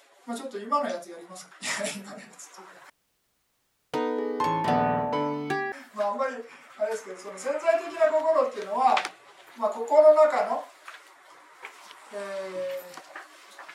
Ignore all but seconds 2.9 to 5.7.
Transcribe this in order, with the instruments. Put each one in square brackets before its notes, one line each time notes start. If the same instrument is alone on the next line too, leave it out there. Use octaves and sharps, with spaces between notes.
[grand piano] B3 [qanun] D#4 [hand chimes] A4
[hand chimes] G#4
[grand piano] A1 C6 [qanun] C5 C#6 [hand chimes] A5
[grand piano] D#1 A#1 [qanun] A3 B3 [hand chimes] D5 A5
[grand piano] D3 A4 B5
[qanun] G4 [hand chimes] G#6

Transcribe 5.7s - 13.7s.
まああんまりあれですけどその潜在的な心っていうのは、まあ、心の中のえー、